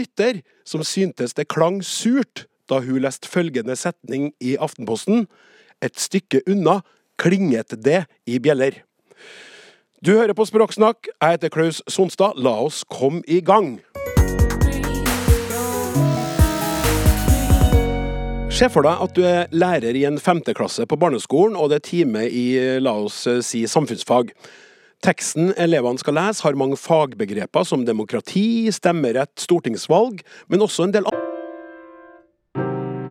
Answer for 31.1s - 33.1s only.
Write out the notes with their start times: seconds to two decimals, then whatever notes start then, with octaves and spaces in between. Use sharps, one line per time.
31.11 E4 F4 C5 D5
32.55 C3 D#3 F#3 G4 C5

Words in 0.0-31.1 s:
lytter som syntes det klang surt da hun leste følgende setning i Aftenposten. Et stykke unna klinget det i bjeller. Du hører på Språksnakk, jeg heter Klaus Sonstad. La oss komme i gang. Se for deg at du er lærer i en femteklasse på barneskolen, og det er time i, la oss eh, si, samfunnsfag. Teksten elevene skal lese har mange fagbegreper som demokrati, stemmerett, stortingsvalg, men også en del